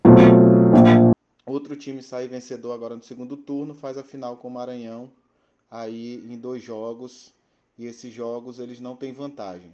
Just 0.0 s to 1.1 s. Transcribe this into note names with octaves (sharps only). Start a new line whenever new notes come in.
B2 F#3 A3 C4 F4
A#1 A#2 F3